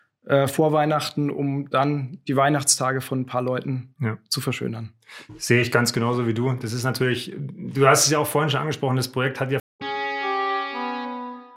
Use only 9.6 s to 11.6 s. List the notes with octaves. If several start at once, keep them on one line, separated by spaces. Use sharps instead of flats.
C#4 G#4
G4
B3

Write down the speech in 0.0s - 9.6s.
äh, vor Weihnachten, um dann die Weihnachtstage von ein paar Leuten ja. zu verschönern. Sehe ich ganz genauso wie du. Das ist natürlich, du hast es ja auch vorhin schon angesprochen, das Projekt hat ja